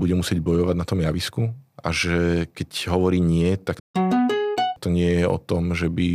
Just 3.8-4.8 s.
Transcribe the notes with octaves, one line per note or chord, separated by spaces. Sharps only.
F#3
B3
G#4
F#5